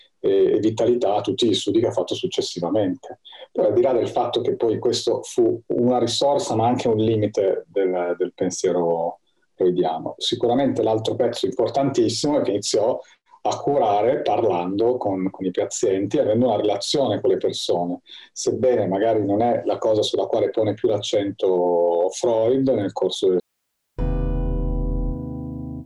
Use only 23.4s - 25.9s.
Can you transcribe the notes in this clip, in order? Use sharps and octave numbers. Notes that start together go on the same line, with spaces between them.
E1 D#2 C3 B4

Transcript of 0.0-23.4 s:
e vitalità a tutti gli studi che ha fatto successivamente. Poi al di là del fatto che poi questo fu una risorsa ma anche un limite del, del pensiero freudiano, sicuramente l'altro pezzo importantissimo è che iniziò a curare parlando con, con, i pazienti, avendo una relazione con le persone, sebbene magari non è la cosa sulla quale pone più l'accento Freud nel corso delle